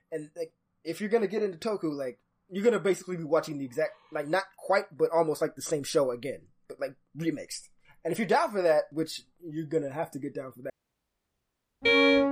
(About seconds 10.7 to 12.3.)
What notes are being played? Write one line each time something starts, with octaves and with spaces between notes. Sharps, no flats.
C#4 A#4